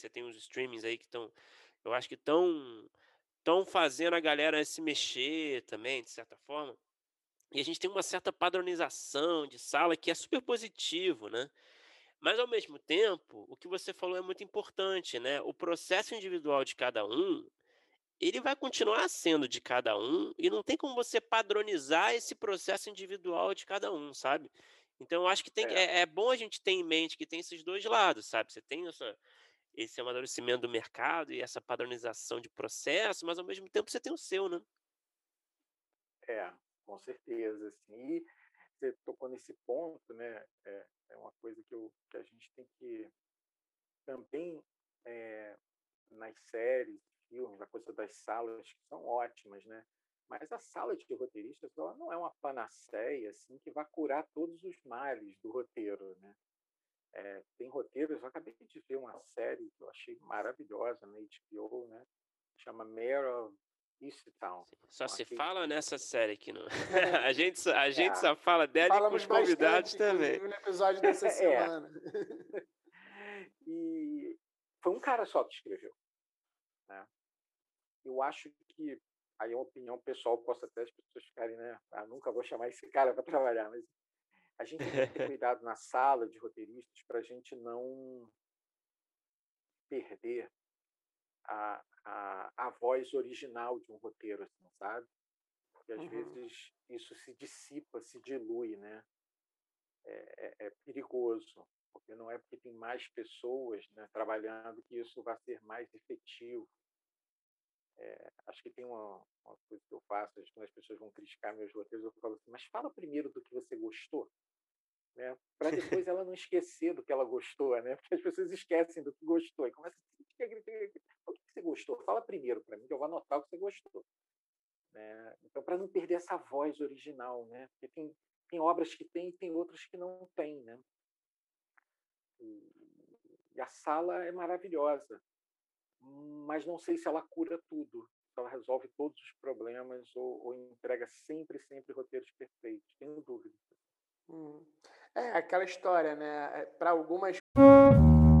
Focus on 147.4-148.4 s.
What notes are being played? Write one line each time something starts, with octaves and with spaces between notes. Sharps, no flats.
C#4
D#2